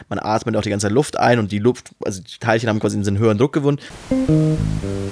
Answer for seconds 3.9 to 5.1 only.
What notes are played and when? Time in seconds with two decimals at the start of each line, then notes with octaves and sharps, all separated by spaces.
4.11 C4
4.29 D#3
4.58 G#1
4.83 G2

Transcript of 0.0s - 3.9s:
man atmet auch die ganze Luft ein und die Luft, also die Teilchen haben quasi einen höheren Druck gewonnen.